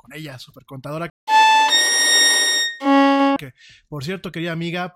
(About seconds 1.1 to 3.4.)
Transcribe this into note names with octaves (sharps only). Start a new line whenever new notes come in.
A5
A#6
C#4